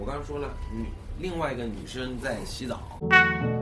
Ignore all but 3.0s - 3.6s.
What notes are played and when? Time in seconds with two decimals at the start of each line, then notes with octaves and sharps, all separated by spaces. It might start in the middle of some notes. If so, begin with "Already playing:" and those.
Already playing: E2 D3 F#3 A3
3.12 F#4
3.40 B2 A3 D4